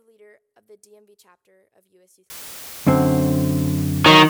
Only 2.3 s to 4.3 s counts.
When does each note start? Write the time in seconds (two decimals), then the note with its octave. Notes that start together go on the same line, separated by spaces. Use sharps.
2.87 F#2 D3 C4
4.06 D#3 F#3 D#4 C#5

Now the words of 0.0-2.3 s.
the leader of the DMV chapter of US Youth